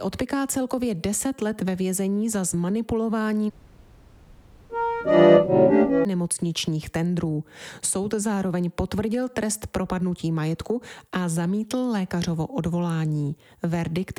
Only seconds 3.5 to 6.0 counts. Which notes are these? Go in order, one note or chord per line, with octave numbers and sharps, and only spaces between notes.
A#4
E3 F3 G3 D4 D5 D#5
A2 C3 D#3 F#3 G3
A3 A#3 C#4 D4 G4
E3 C#4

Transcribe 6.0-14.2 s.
nemocničních tendrů. Soud zároveň potvrdil trest propadnutí majetku a zamítl lékařovo odvolání. Verdikt